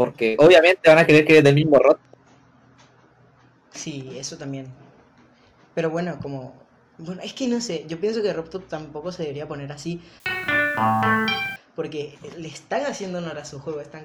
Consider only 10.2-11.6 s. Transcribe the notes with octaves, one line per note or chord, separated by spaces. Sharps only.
F#4
D4
A2
A3
G5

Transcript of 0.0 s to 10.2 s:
porque obviamente van a creer que es del mismo rot. Sí, eso también. Pero bueno, como... Bueno, es que no sé, yo pienso que Robtop tampoco se debería poner así,